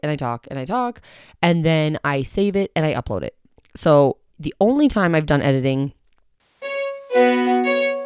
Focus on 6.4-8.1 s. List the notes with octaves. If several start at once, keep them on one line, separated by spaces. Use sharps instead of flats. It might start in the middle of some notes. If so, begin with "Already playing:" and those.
C#5
B3 F#4 B4
C#5